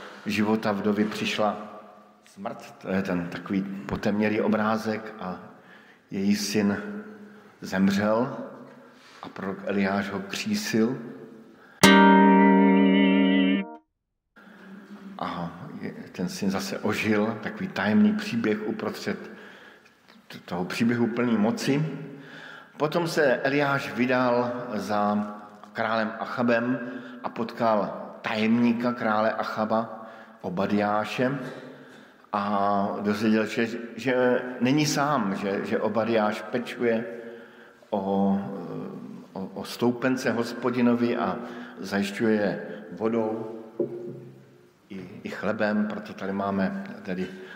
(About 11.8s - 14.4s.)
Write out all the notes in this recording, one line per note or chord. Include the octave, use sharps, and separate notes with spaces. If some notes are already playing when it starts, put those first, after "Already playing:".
G3 A#3 C#4 D#4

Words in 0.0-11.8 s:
života vdovy přišla smrt. To je ten takový potemnělý obrázek a její syn zemřel a prorok Eliáš ho křísil